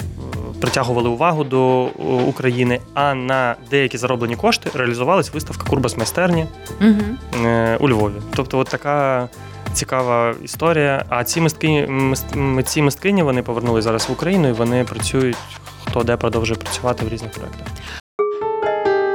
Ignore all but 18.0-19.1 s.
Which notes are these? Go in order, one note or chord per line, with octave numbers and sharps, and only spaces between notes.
G#4
A4
G#4 B4 D#5
G4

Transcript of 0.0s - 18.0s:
притягували увагу до е, України. А на деякі зароблені кошти реалізувалась виставка Курбас майстерні Угу. е, у Львові. Тобто, от така. Цікава історія. А ці мистки, мист- митці мисткині вони повернулись зараз в Україну і вони працюють хто де продовжує працювати в різних проєктах.